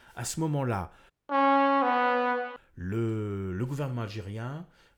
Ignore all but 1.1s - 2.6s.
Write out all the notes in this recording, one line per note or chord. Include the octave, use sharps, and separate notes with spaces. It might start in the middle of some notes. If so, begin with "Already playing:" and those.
C#4
B3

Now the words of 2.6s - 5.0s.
le, gouvernement algérien